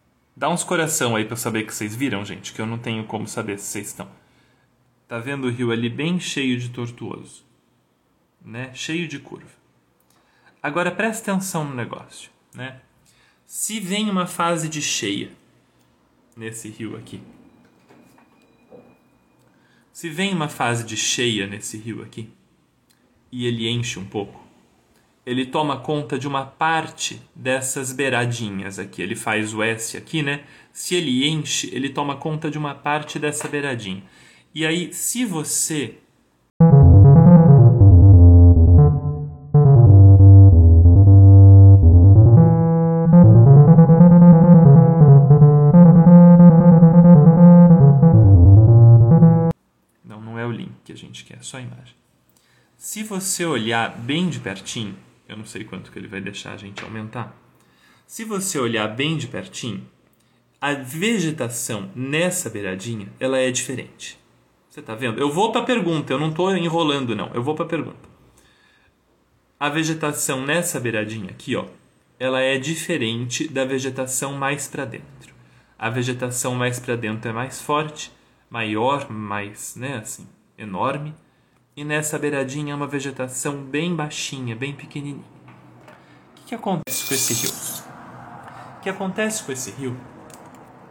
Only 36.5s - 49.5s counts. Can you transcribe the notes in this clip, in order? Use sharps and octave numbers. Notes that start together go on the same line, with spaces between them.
E3
C#3
F2
G2
C#3
E3
F3
E3
C#3
A#2
G2
F2
G2
F2
E2
F2
D3
D3
C#3
A#2
G2
G2
E2
F2
G2
G2
E2
F2
G2
A2
A#2
E3
F3
A2
A#2
C#3
D3
E3
E3
E3
F3
F3
F3
E3
F3
E3
C#3
E3
D3
C#3
D3
D3
F3
E3
E3
F3
F3
E3
F3
E3
E3
F3
F3
D3
E3
F3
E3
C#3
E3
A2
G2
F2
G2
A2
A#2
A#2
E3
E3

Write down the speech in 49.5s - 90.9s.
Não, não é o link que a gente quer, é só a imagem. Se você olhar bem de pertinho, eu não sei quanto que ele vai deixar a gente aumentar. Se você olhar bem de pertinho, a vegetação nessa beiradinha, ela é diferente. Você está vendo? Eu vou para a pergunta, eu não estou enrolando não, eu vou para a pergunta. A vegetação nessa beiradinha aqui, ó, ela é diferente da vegetação mais para dentro. A vegetação mais para dentro é mais forte, maior, mais, né, assim, enorme. E nessa beiradinha é uma vegetação bem baixinha, bem pequenininha. O que, que acontece com esse rio? O que acontece com esse rio?